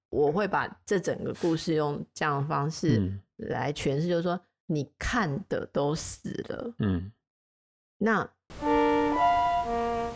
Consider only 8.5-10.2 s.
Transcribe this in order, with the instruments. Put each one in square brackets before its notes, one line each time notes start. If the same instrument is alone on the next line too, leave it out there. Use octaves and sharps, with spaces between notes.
[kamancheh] D4 A#4
F5 B5
A#3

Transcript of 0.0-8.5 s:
我会把这整个故事用这样的方式来诠释，就是说，你看的都死了。嗯，那。